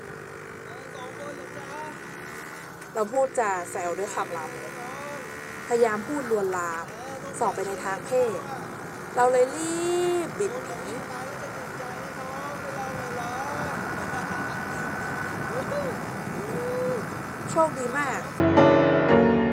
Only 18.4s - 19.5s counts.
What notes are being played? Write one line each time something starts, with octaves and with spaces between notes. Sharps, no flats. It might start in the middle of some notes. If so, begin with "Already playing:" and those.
Already playing: F#1 F#2 C#3 E3 E4
F#1 F#2 C#3 E3 D4
D#2 D3 F#3 A#3 C#4